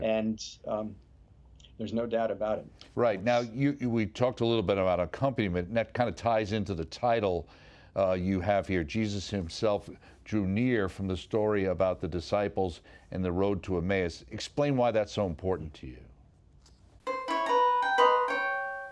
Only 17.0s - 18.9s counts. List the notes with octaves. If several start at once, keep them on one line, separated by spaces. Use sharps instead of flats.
C5
E4 C#5
B4 A#5
G5
B4 D#5 A#5 C6
C#5 G5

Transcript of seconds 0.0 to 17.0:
and um, there's no doubt about it. Right. Now, you, you- we talked a little bit about accompaniment, and that kind of ties into the title uh, you have here. Jesus himself drew near from the story about the disciples and the road to Emmaus. Explain why that's so important to you.